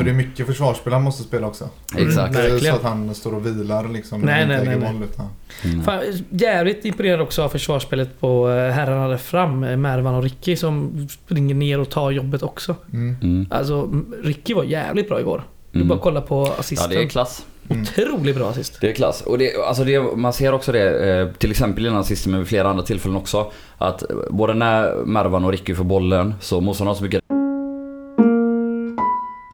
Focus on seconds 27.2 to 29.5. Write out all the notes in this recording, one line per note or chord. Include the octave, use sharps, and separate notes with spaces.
C#4
A#3
B5